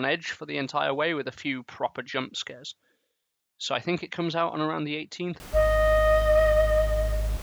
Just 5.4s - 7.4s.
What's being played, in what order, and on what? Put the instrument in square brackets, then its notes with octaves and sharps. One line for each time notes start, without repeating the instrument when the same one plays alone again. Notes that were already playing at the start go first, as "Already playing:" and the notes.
[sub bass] G#1 [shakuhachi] D#5